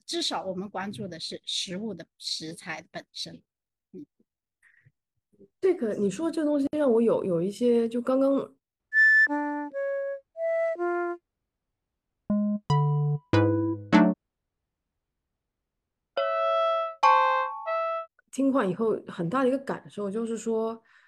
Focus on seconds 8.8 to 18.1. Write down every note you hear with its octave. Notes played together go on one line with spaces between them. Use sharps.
A6
D4
C#5
E5
F4
G#3
D3 B5
G#2 E4 B4
F#3 A3 D4 D#4
C#5 E5
C5 G#5 A5 C#6
E5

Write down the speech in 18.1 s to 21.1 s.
听完以后很大的一个感受，就是说